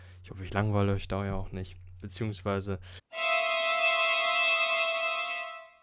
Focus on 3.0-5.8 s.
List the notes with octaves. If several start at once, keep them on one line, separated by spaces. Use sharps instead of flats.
E5 F5 C6 C#6 D#6 E6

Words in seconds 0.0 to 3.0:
ich hoffe, ich langweile euch da ja auch nicht. Beziehungsweise,